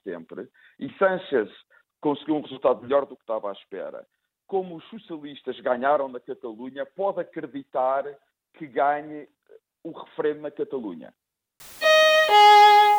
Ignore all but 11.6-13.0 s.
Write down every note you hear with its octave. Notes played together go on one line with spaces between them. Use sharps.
D#5
G#4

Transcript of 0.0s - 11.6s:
sempre, e Sanchez conseguiu um resultado melhor do que estava à espera. Como os socialistas ganharam na Catalunha, pode acreditar que ganhe o referendo na Catalunha.